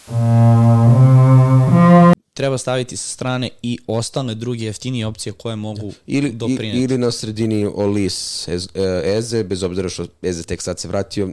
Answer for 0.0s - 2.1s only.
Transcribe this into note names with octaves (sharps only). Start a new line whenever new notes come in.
A#2
C3
F3